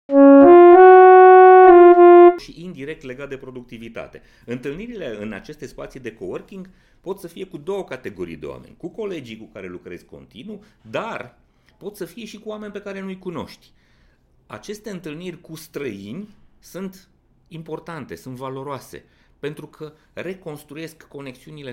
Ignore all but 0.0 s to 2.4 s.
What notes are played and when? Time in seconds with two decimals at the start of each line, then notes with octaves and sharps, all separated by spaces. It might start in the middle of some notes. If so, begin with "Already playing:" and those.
0.11 C#4
0.42 F4
0.73 F#4
1.64 F4
1.95 F4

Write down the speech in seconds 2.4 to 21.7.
și indirect legat de productivitate. Întâlnirile în aceste spații de coworking pot să fie cu două categorii de oameni, cu colegii cu care lucrezi continuu, dar pot să fie și cu oameni pe care nu-i cunoști. Aceste întâlniri cu străini sunt importante, sunt valoroase pentru că reconstruiesc conexiunile